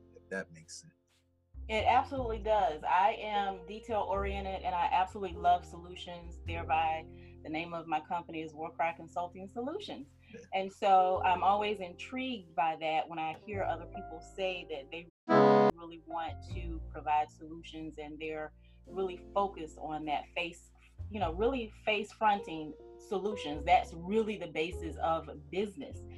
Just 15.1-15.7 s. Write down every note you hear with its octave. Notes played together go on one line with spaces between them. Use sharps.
C#3 G#3 B3 E4